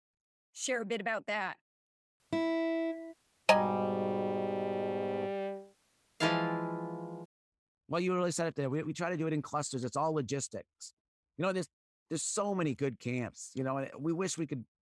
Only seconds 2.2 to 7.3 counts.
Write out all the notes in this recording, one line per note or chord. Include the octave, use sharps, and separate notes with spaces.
E4
G#2 B2 G3 D#5 G#5 A#5
E3 F3 G#3 E4 F4 F5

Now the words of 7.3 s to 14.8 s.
Well, you really said it there. We, we try to do it in clusters. It's all logistics. You know, there's there's so many good camps, you know, and we wish we could